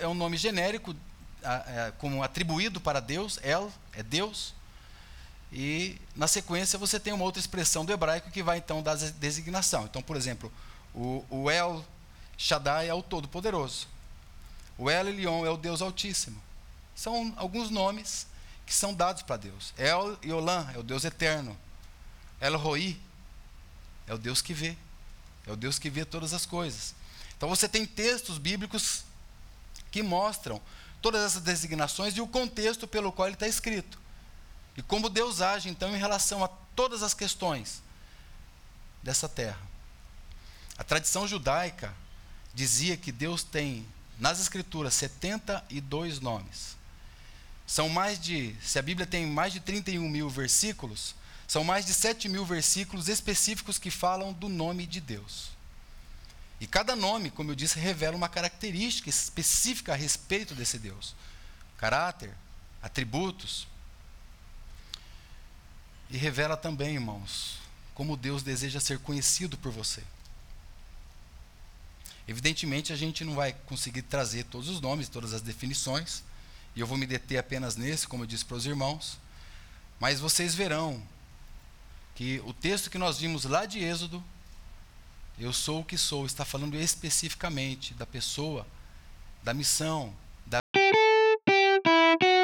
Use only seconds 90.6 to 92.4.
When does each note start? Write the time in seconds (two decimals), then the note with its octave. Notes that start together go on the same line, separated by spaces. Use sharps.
90.76 G4
90.94 A4
91.49 G4
91.86 E4
92.22 F#4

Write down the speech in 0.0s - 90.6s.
é um nome genérico, é, como atribuído para Deus, El é Deus. E na sequência você tem uma outra expressão do hebraico que vai então dar designação. Então, por exemplo, o, o El Shaddai é o Todo-Poderoso. O El Elyon é o Deus Altíssimo. São alguns nomes que são dados para Deus. El Yolan é o Deus Eterno. El Roi é o Deus que vê. É o Deus que vê todas as coisas. Então você tem textos bíblicos que mostram todas essas designações e o contexto pelo qual ele está escrito. E como Deus age, então, em relação a todas as questões dessa terra. A tradição judaica dizia que Deus tem, nas Escrituras, 72 nomes. São mais de, se a Bíblia tem mais de 31 mil versículos, são mais de 7 mil versículos específicos que falam do nome de Deus. E cada nome, como eu disse, revela uma característica específica a respeito desse Deus: caráter, atributos. E revela também, irmãos, como Deus deseja ser conhecido por você. Evidentemente, a gente não vai conseguir trazer todos os nomes, todas as definições, e eu vou me deter apenas nesse, como eu disse para os irmãos, mas vocês verão que o texto que nós vimos lá de Êxodo eu sou o que sou, está falando especificamente da pessoa, da missão, da